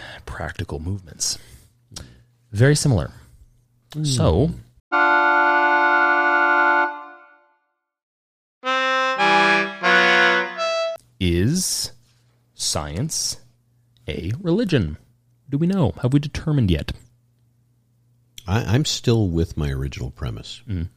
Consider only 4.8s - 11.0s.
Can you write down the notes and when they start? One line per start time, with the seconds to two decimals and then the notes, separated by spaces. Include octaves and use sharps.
4.92 D4 F4 F#5 F6
8.65 C4
9.19 E3 G3 G#5
9.84 F#3 B3 F4
10.58 E5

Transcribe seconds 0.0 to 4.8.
practical movements. Very similar. So, hmm.